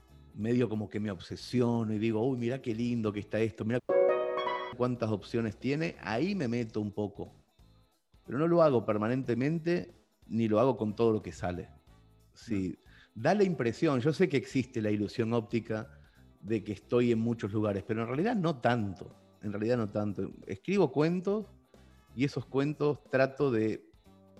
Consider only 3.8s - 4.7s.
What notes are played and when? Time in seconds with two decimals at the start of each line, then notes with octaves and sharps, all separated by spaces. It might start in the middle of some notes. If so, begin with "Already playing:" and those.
3.89 F#4 B4 C#5
4.09 D#5
4.37 C#6
4.47 B5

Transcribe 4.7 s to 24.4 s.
cuántas opciones tiene, ahí me meto un poco. Pero no lo hago permanentemente ni lo hago con todo lo que sale. Sí, da la impresión, yo sé que existe la ilusión óptica de que estoy en muchos lugares, pero en realidad no tanto, en realidad no tanto. Escribo cuentos y esos cuentos trato de,